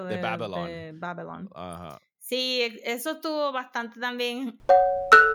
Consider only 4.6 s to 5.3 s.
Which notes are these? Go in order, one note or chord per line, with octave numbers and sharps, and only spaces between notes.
C#5 F#5
A4 E6 F#6